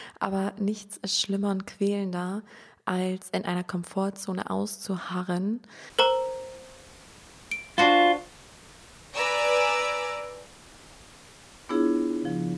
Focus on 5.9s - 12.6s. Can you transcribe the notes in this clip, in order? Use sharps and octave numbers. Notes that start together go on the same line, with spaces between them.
A#4 C5 A#5
D7
D4 F4 F#4 C5
B4 D5 G#5 A#5 D6 E6
B3 D4 E4 F4 G#4 C#5
C#3 F3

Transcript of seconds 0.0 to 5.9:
aber nichts ist schlimmer und quälender, als in einer Komfortzone auszuharren,